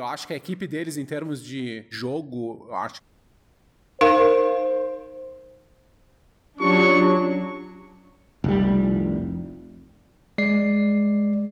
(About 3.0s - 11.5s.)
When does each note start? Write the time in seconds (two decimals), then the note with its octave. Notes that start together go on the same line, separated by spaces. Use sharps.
4.01 D#4 A#4 C5 F5
6.60 F#3 C#4 D4 F4 G4 C#6
8.44 F1 C2 G3
10.38 G#3 D5 C7